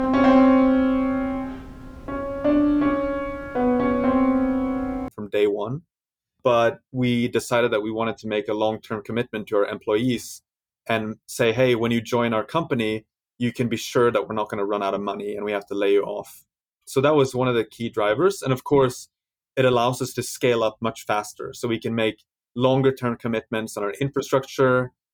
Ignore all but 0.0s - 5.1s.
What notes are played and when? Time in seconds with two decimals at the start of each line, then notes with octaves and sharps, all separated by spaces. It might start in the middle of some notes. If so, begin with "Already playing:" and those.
Already playing: C4
0.14 C#4
0.24 C4
2.08 C#4
2.44 D4
2.81 C#4
3.55 B3
3.80 C#4
4.04 C4